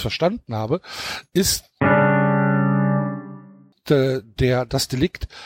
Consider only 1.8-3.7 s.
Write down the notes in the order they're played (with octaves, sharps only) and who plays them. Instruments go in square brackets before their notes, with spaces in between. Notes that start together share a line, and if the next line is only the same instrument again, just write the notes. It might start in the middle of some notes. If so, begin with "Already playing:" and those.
[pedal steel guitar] C#3 G3 D4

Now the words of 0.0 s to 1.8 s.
verstanden habe, ist